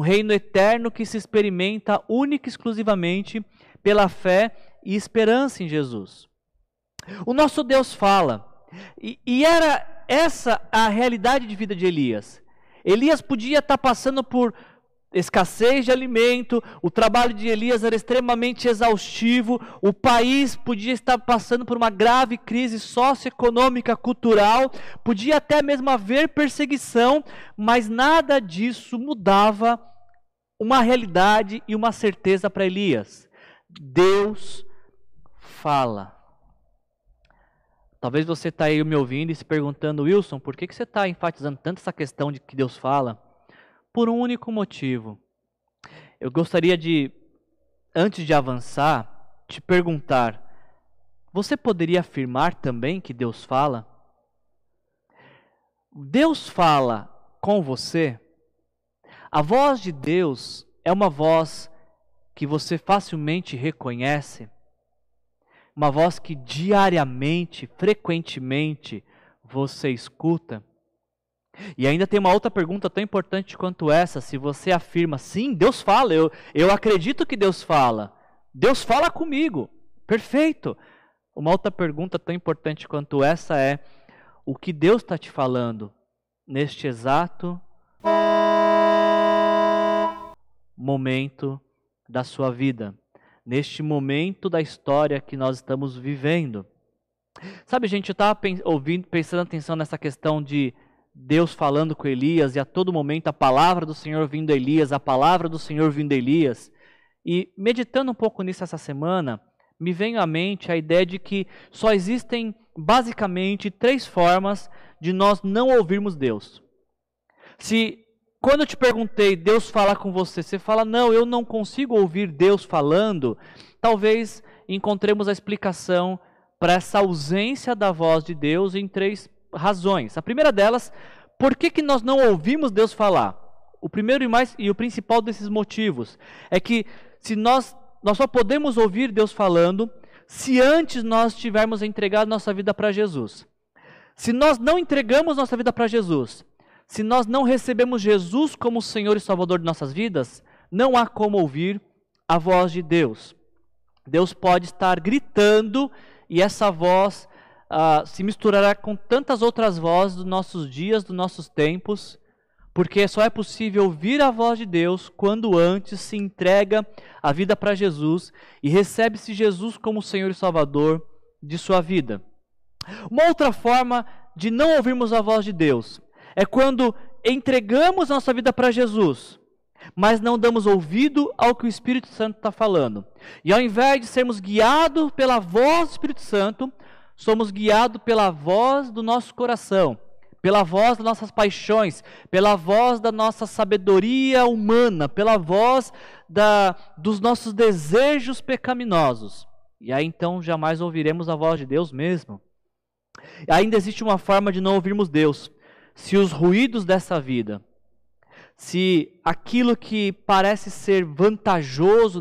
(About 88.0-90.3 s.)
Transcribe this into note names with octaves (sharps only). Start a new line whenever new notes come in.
G#3 E4